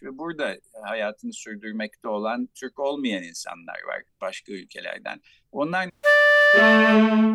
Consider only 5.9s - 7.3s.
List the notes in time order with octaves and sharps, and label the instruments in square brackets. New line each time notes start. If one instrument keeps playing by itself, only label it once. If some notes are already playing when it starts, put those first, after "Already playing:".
[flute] D5
[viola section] A3